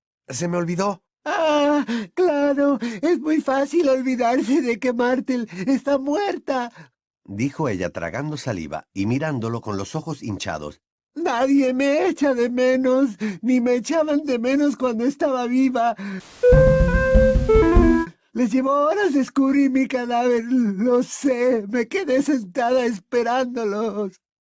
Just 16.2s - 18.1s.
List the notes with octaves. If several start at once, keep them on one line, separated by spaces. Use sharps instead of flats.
B4
D3 C5
D#3
F3
B4
A#3 C5
A3
B3
A4
C4
E4
B3 F4
E4